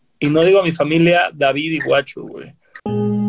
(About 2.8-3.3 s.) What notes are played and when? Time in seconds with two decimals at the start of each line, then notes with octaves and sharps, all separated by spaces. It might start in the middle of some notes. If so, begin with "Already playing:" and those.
2.86 A#2 G#3 G#4